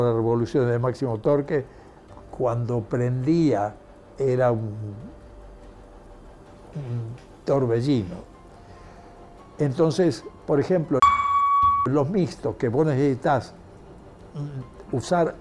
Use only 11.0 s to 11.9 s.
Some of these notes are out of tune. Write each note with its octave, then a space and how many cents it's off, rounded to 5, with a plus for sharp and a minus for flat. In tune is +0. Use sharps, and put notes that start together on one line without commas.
C#6 +30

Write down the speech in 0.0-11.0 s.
de la revolución de máximo torque, cuando prendía era un, torbellino. Entonces, por ejemplo,